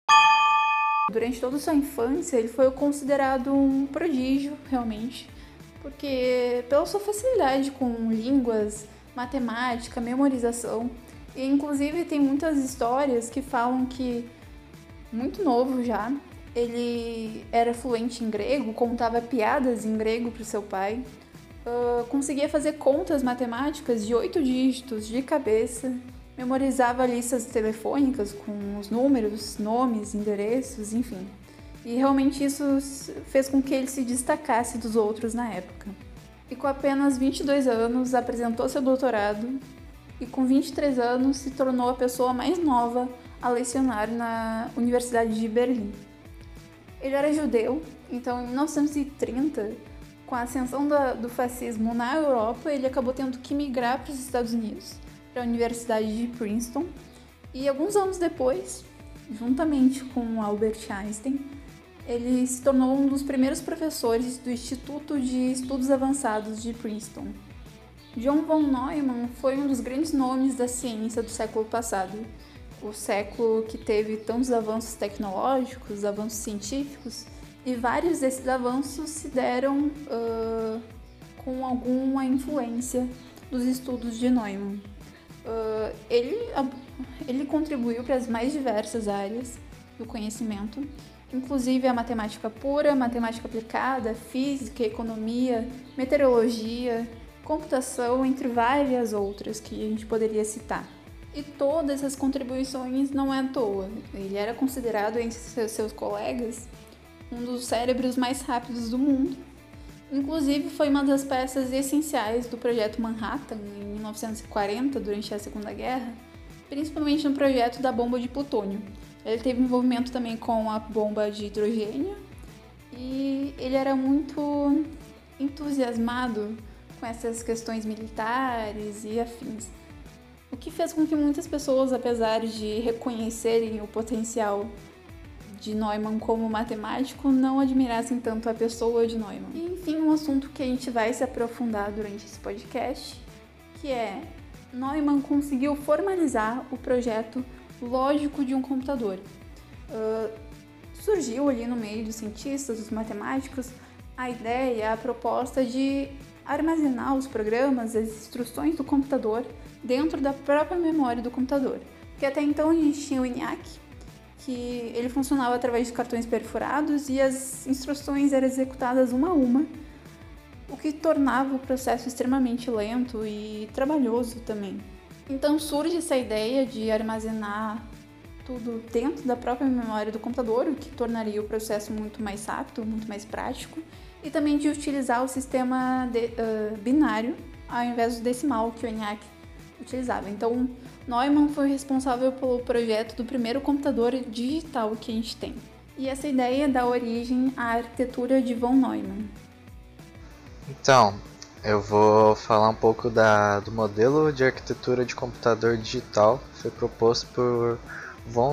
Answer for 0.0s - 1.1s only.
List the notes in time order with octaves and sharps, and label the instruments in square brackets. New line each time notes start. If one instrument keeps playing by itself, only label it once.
[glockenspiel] A5 D6 A6 D#7 G7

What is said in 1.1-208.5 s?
durante toda a sua infância, ele foi considerado um prodígio, realmente, porque pela sua facilidade com línguas, matemática, memorização, e inclusive tem muitas histórias que falam que muito novo já, ele era fluente em grego, contava piadas em grego para o seu pai, uh, conseguia fazer contas matemáticas de oito dígitos de cabeça, memorizava listas telefônicas com os números, nomes, endereços, enfim. E realmente isso fez com que ele se destacasse dos outros na época. E com apenas 22 anos apresentou seu doutorado e com 23 anos se tornou a pessoa mais nova a lecionar na Universidade de Berlim. Ele era judeu, então em 1930, com a ascensão do fascismo na Europa, ele acabou tendo que migrar para os Estados Unidos, para a Universidade de Princeton, e alguns anos depois, juntamente com Albert Einstein, ele se tornou um dos primeiros professores do Instituto de Estudos Avançados de Princeton. John von Neumann foi um dos grandes nomes da ciência do século passado o século que teve tantos avanços tecnológicos, avanços científicos, e vários desses avanços se deram uh, com alguma influência dos estudos de Neumann. Uh, ele, ele contribuiu para as mais diversas áreas do conhecimento, inclusive a matemática pura, matemática aplicada, física, economia, meteorologia, computação, entre várias outras que a gente poderia citar. E todas essas contribuições não é à toa. Ele era considerado entre seus colegas um dos cérebros mais rápidos do mundo. Inclusive, foi uma das peças essenciais do projeto Manhattan em 1940, durante a Segunda Guerra, principalmente no projeto da bomba de plutônio. Ele teve envolvimento também com a bomba de hidrogênio e ele era muito entusiasmado com essas questões militares e afins o que fez com que muitas pessoas, apesar de reconhecerem o potencial de Neumann como matemático, não admirassem tanto a pessoa de Neumann. Enfim, um assunto que a gente vai se aprofundar durante esse podcast, que é Neumann conseguiu formalizar o projeto lógico de um computador. Uh, surgiu ali no meio dos cientistas, dos matemáticos, a ideia, a proposta de armazenar os programas, as instruções do computador dentro da própria memória do computador. Porque até então a gente tinha o ENIAC, que ele funcionava através de cartões perfurados e as instruções eram executadas uma a uma, o que tornava o processo extremamente lento e trabalhoso também. Então surge essa ideia de armazenar tudo dentro da própria memória do computador, o que tornaria o processo muito mais rápido, muito mais prático, e também de utilizar o sistema de, uh, binário ao invés do decimal que o ENIAC utilizava. Então, Neumann foi responsável pelo projeto do primeiro computador digital que a gente tem. E essa ideia dá origem à arquitetura de von Neumann. Então, eu vou falar um pouco da, do modelo de arquitetura de computador digital que foi proposto por von